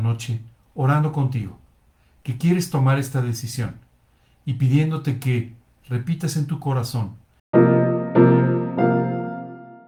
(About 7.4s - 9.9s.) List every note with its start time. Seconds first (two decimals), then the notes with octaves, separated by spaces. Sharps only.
7.53 C3 F3 A#3 F4 D#5
8.15 C3 F3 A#3 F4
8.77 C3 F3 A#3 F4 F5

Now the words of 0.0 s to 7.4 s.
noche orando contigo, que quieres tomar esta decisión y pidiéndote que repitas en tu corazón